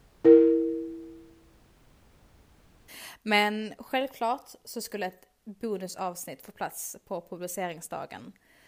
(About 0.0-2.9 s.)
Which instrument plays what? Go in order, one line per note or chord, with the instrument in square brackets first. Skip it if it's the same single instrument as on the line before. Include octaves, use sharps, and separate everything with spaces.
[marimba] E4 A#4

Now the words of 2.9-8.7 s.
Men självklart så skulle ett bonusavsnitt få plats på publiceringsdagen.